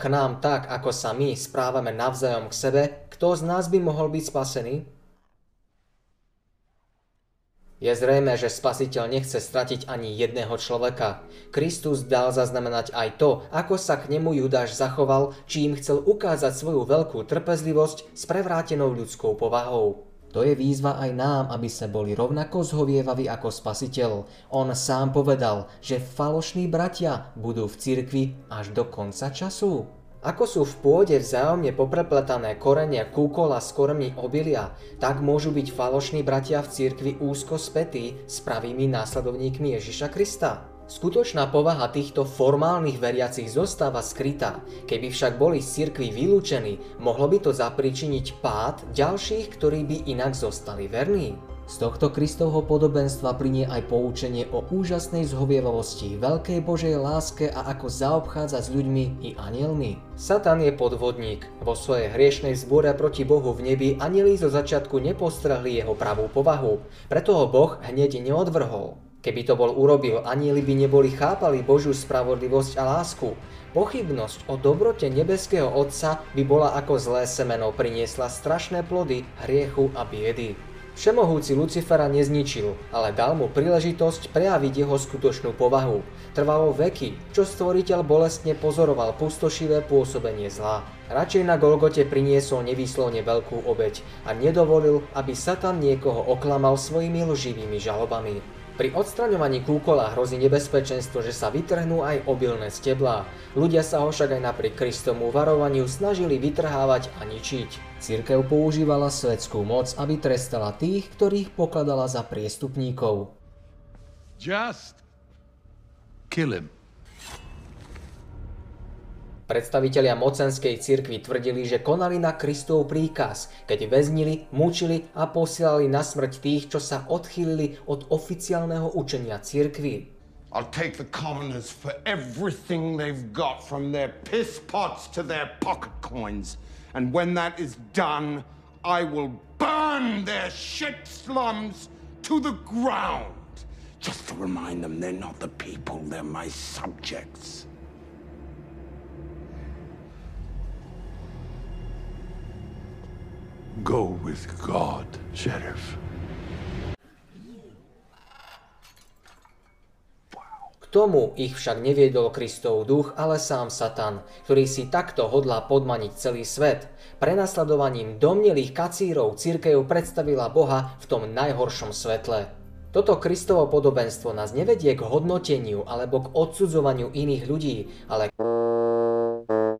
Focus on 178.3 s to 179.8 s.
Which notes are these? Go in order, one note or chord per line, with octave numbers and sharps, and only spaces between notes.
A2
A#2
A2